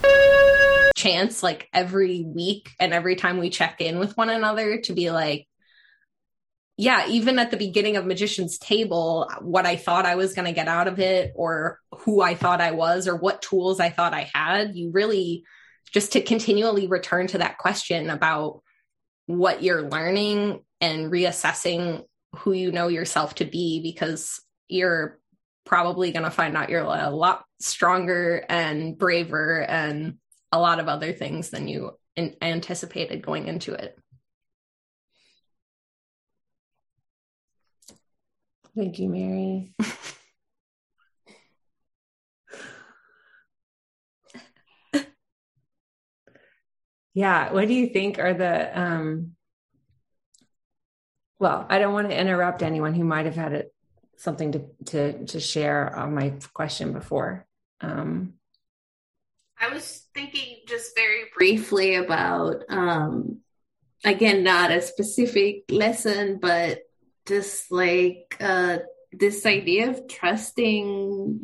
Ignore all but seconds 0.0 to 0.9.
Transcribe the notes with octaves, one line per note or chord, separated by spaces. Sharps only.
C#5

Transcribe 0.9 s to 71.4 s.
chance like every week and every time we check in with one another to be like yeah, even at the beginning of Magician's Table, what I thought I was going to get out of it, or who I thought I was, or what tools I thought I had, you really just to continually return to that question about what you're learning and reassessing who you know yourself to be, because you're probably going to find out you're a lot stronger and braver and a lot of other things than you anticipated going into it. Thank you, Mary. yeah, what do you think are the um well, I don't want to interrupt anyone who might have had it, something to to to share on my question before. Um I was thinking just very briefly about um again not a specific lesson but just like uh this idea of trusting